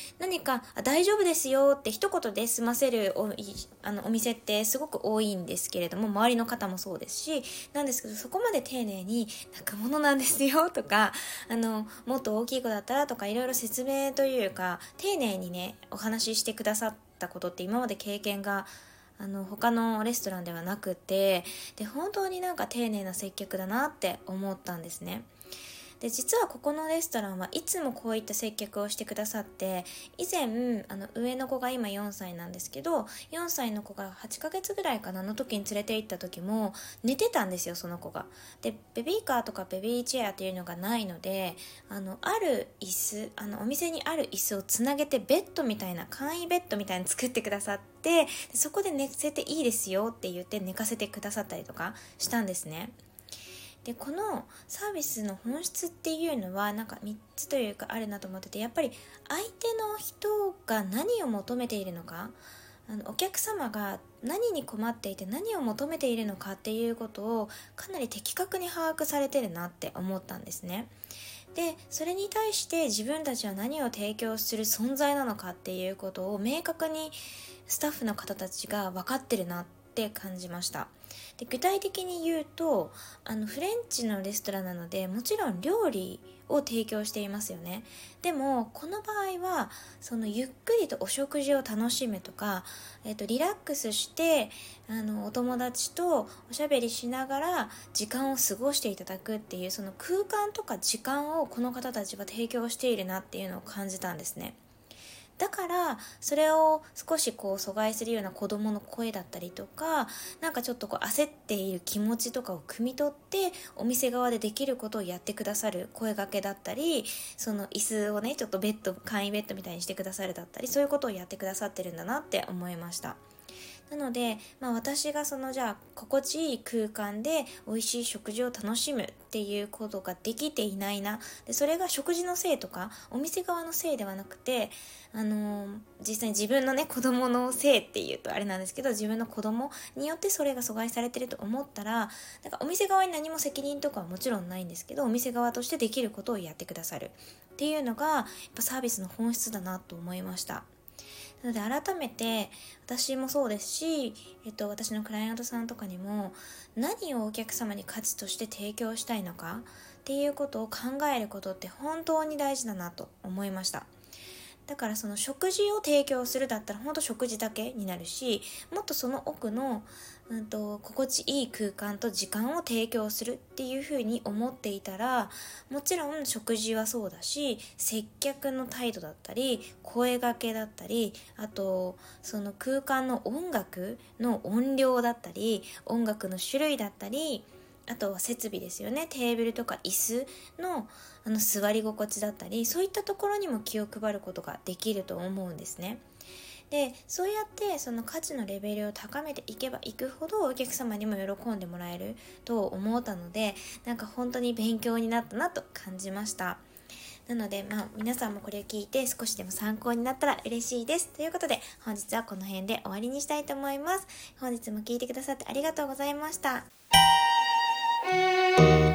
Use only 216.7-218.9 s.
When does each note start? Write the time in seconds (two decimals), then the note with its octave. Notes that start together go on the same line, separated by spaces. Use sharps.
216.94 G5 A#5 B5
218.03 F#4
218.58 D#2